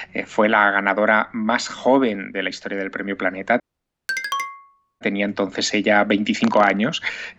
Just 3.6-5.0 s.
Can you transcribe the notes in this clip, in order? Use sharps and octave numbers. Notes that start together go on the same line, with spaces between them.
G6
C7
G#6
C#6
C7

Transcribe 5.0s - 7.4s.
Tenía entonces ella 25 años.